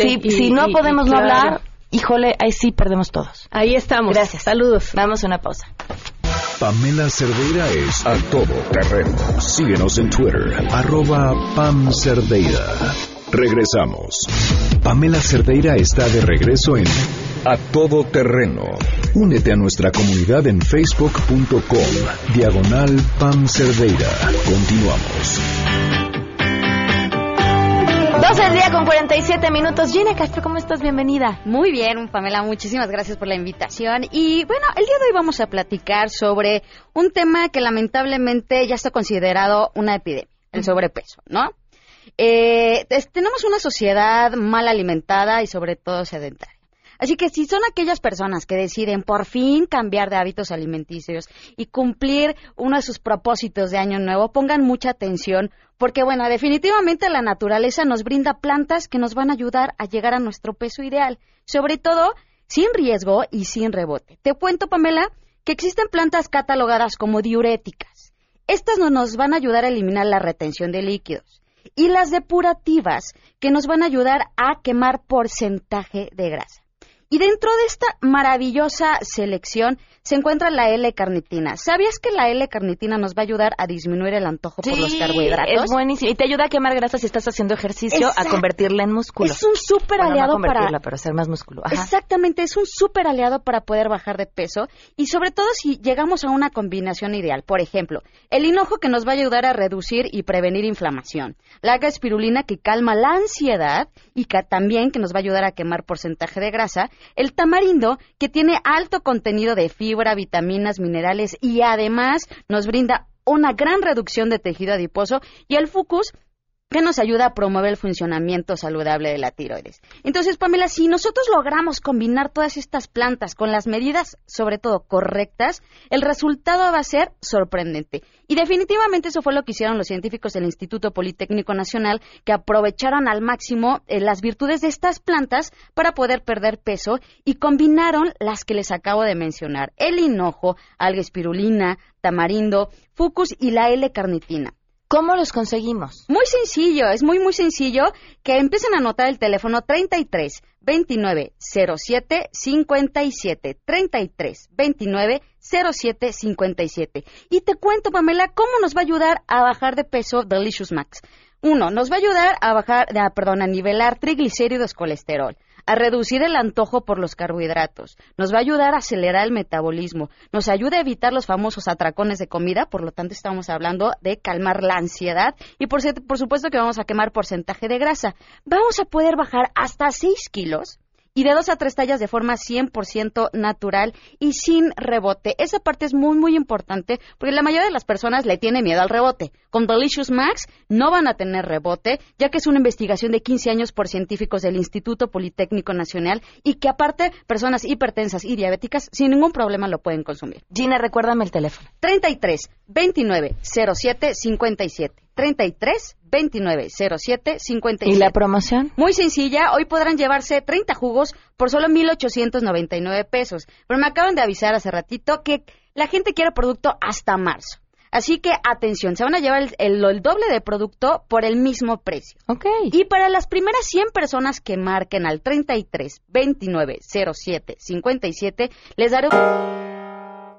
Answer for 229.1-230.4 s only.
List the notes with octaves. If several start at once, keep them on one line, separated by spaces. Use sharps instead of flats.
G3 G#4 A#4 D#5 F5 F6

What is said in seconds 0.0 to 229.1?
Si, si no podemos no hablar, híjole, ahí sí perdemos todos. Ahí estamos. Gracias. Saludos. Vamos a una pausa. Pamela Cerdeira es a todo terreno. Síguenos en Twitter, arroba Pam Cerdeira. Regresamos. Pamela Cerdeira está de regreso en A Todo Terreno. Únete a nuestra comunidad en facebook.com. Diagonal Pam Cerdeira. Continuamos. 12 del día con 47 minutos. Gina Castro, ¿cómo estás? Bienvenida. Muy bien, Pamela, muchísimas gracias por la invitación. Y bueno, el día de hoy vamos a platicar sobre un tema que lamentablemente ya está considerado una epidemia, el sobrepeso, ¿no? Eh, tenemos una sociedad mal alimentada y sobre todo sedentaria. Así que si son aquellas personas que deciden por fin cambiar de hábitos alimenticios y cumplir uno de sus propósitos de año nuevo, pongan mucha atención porque, bueno, definitivamente la naturaleza nos brinda plantas que nos van a ayudar a llegar a nuestro peso ideal, sobre todo sin riesgo y sin rebote. Te cuento, Pamela, que existen plantas catalogadas como diuréticas. Estas no nos van a ayudar a eliminar la retención de líquidos y las depurativas que nos van a ayudar a quemar porcentaje de grasa. Y dentro de esta maravillosa selección se encuentra la L-carnitina. ¿Sabías que la L-carnitina nos va a ayudar a disminuir el antojo por los carbohidratos? es buenísimo. Y te ayuda a quemar grasa si estás haciendo ejercicio, a convertirla en músculo. Es un súper aliado no para... pero hacer más músculo. Exactamente, es un súper aliado para poder bajar de peso y sobre todo si llegamos a una combinación ideal. Por ejemplo, el hinojo que nos va a ayudar a reducir y prevenir inflamación. La espirulina que calma la ansiedad y que también que nos va a ayudar a quemar porcentaje de grasa el tamarindo, que tiene alto contenido de fibra, vitaminas, minerales y además nos brinda una gran reducción de tejido adiposo, y el fucus, que nos ayuda a promover el funcionamiento saludable de la tiroides. Entonces, Pamela, si nosotros logramos combinar todas estas plantas con las medidas, sobre todo correctas, el resultado va a ser sorprendente. Y definitivamente eso fue lo que hicieron los científicos del Instituto Politécnico Nacional, que aprovecharon al máximo eh, las virtudes de estas plantas para poder perder peso y combinaron las que les acabo de mencionar, el hinojo, alga espirulina, tamarindo, fucus y la L-carnitina. ¿Cómo los conseguimos? Muy sencillo, es muy muy sencillo que empiecen a anotar el teléfono 33 29 07 57 33 29 07 57. Y te cuento, Pamela, cómo nos va a ayudar a bajar de peso Delicious Max. Uno, nos va a ayudar a bajar, perdón, a nivelar triglicéridos, colesterol. A reducir el antojo por los carbohidratos, nos va a ayudar a acelerar el metabolismo, nos ayuda a evitar los famosos atracones de comida, por lo tanto estamos hablando de calmar la ansiedad. Y por, por supuesto que vamos a quemar porcentaje de grasa. Vamos a poder bajar hasta 6 kilos y de dos a tres tallas de forma 100% natural y sin rebote. Esa parte es muy, muy importante porque la mayoría de las personas le tiene miedo al rebote. Con Delicious Max no van a tener rebote, ya que es una investigación de 15 años por científicos del Instituto Politécnico Nacional y que aparte personas hipertensas y diabéticas sin ningún problema lo pueden consumir. Gina, recuérdame el teléfono. 33 29 07 57. 33 29 07 57. ¿Y la promoción? Muy sencilla, hoy podrán llevarse 30 jugos por solo 1.899 pesos. Pero me acaban de avisar hace ratito que la gente quiere producto hasta marzo. Así que atención, se van a llevar el, el, doble de producto por el mismo precio. Ok. Y para las primeras 100 personas que marquen al 33 29 07 57, les daré